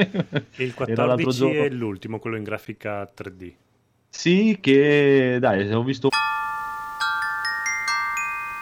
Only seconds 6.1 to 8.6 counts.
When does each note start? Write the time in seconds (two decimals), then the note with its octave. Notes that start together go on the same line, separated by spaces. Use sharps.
6.13 A5 D6 F6 A6
7.00 A5 D6 F6 G6
7.22 A6
7.45 A#6
7.66 C7
7.88 A#5 D6 G6 C7
8.17 D#7